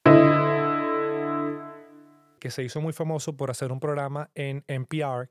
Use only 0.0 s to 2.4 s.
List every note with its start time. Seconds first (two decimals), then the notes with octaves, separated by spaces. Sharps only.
0.05 D3 E4 D#5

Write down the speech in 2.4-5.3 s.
que se hizo muy famoso por hacer un programa en NPR,